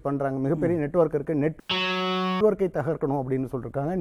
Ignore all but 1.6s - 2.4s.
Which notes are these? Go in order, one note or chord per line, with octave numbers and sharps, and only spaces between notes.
F#3